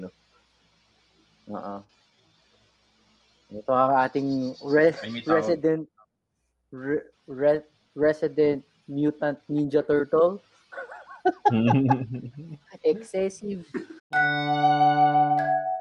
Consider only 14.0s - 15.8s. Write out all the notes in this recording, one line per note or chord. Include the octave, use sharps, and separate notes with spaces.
D3 F#5 F#6 B6
E5 G#6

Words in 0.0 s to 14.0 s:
no? Oo. Ito ang ating re- Ay, may tawag. resident re- re- resident mutant ninja turtle. Excessive